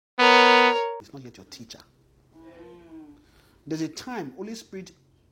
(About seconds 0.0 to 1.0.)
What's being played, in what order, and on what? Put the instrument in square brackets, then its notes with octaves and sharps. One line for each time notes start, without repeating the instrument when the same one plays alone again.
[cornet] B3 [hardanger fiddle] A#4 C#5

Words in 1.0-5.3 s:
is not yet your teacher. There's a time Holy Spirit